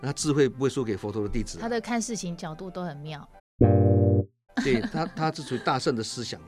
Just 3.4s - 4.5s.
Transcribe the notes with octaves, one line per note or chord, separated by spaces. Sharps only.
G2 A#2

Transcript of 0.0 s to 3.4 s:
他智慧不会输给佛陀的弟子。他的看事情角度都很妙。